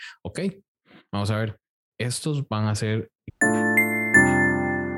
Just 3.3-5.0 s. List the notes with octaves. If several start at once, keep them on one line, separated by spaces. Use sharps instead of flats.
A2 A3 D4 F4 A6
C7
F2 C3 G3 D4 A6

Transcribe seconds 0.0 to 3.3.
ok, vamos a ver, estos van a ser